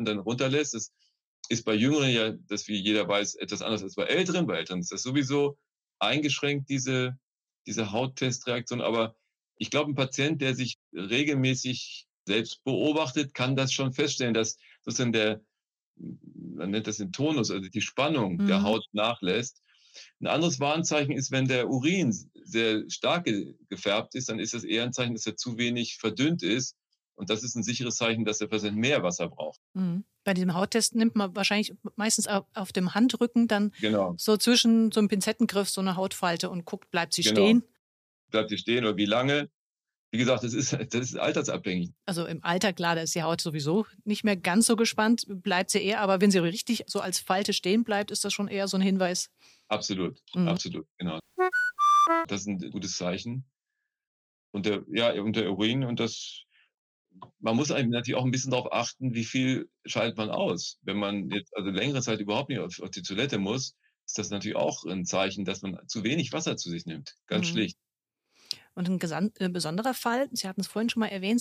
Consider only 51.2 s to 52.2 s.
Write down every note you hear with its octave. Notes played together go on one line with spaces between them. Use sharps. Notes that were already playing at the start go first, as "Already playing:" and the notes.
F#4
F#6
D6
E4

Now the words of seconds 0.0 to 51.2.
dann runterlässt. Das ist bei Jüngeren ja, das wie jeder weiß, etwas anders als bei Älteren. Bei Älteren ist das sowieso eingeschränkt, diese, diese Hauttestreaktion. Aber ich glaube, ein Patient, der sich regelmäßig selbst beobachtet, kann das schon feststellen, dass sozusagen der, man nennt das den Tonus, also die Spannung mhm. der Haut nachlässt. Ein anderes Warnzeichen ist, wenn der Urin sehr stark gefärbt ist, dann ist das eher ein Zeichen, dass er zu wenig verdünnt ist. Und das ist ein sicheres Zeichen, dass der Patient mehr Wasser braucht. Mhm. Bei diesem Hauttest nimmt man wahrscheinlich meistens auf dem Handrücken dann genau. so zwischen so einem Pinzettengriff so eine Hautfalte und guckt, bleibt sie genau. stehen. Bleibt sie stehen oder wie lange? Wie gesagt, das ist, das ist altersabhängig. Also im Alter, klar, da ist die Haut sowieso nicht mehr ganz so gespannt, bleibt sie eher, aber wenn sie richtig so als Falte stehen bleibt, ist das schon eher so ein Hinweis. Absolut, mhm. absolut, genau.